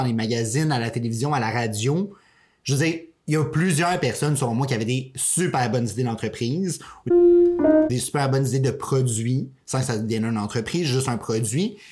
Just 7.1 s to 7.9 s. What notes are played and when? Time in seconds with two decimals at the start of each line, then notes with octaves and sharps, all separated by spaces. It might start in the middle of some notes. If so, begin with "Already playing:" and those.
Already playing: F4
7.59 D4
7.64 D#4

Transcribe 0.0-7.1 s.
les magazines, à la télévision, à la radio. Je veux dire, il y a plusieurs personnes, selon moi, qui avaient des super bonnes idées d'entreprise ou